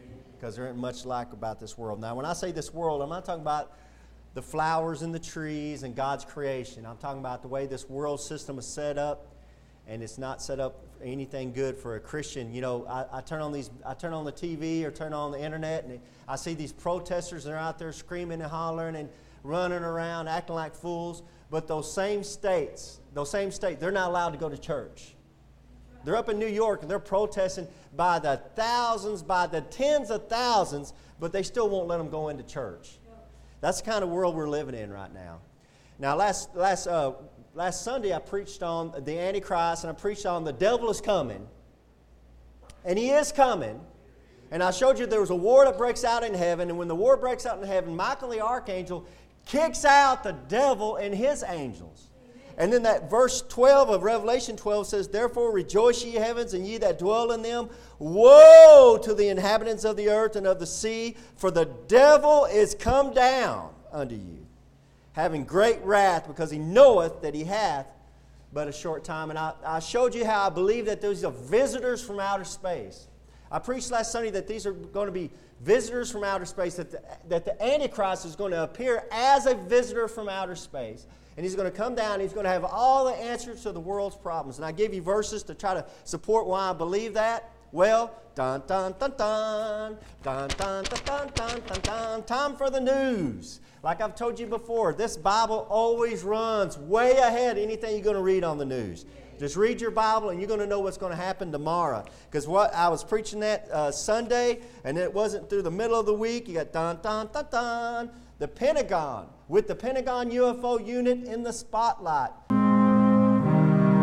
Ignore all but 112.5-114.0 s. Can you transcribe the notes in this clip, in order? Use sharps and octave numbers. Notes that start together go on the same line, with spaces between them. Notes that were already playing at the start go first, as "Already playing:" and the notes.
Already playing: A#2 G#3 C4
C3 D#3 G3